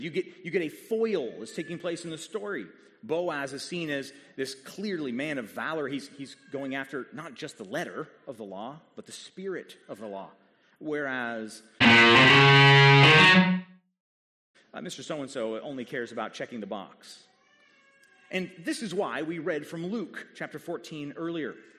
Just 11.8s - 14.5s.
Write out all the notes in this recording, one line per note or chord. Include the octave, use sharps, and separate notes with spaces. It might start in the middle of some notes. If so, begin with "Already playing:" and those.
C3
A#2
C3
C3
C#3
D#3
F#3